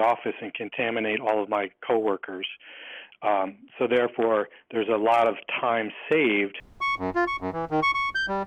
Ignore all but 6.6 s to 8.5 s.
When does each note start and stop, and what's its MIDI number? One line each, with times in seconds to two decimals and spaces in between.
6.81 6.95 85
6.99 7.10 42
7.15 7.24 65
7.27 7.36 85
7.41 7.50 42
7.53 7.65 52
7.71 7.80 51
7.83 7.91 85
7.94 8.09 85
8.15 8.26 91
8.28 8.43 55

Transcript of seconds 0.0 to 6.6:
office and contaminate all of my coworkers. Um, so therefore, there's a lot of time saved